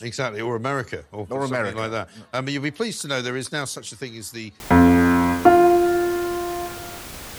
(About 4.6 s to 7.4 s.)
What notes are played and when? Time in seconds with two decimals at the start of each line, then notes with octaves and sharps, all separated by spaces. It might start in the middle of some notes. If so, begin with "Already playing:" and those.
4.71 F2
5.45 F4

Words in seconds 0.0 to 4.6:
exactly. Or America, or, Or something America. like that. Um, but you'll be pleased to know there is now such a thing as the